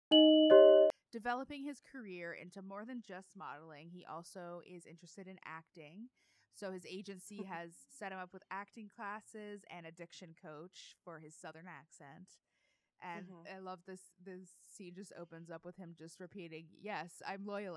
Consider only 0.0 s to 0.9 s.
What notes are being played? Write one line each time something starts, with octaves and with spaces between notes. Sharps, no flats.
D#4 D#5 F#7
G4 C#5 D#5